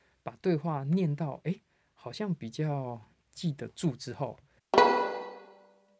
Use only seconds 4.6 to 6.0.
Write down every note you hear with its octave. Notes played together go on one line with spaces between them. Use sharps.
G3 B4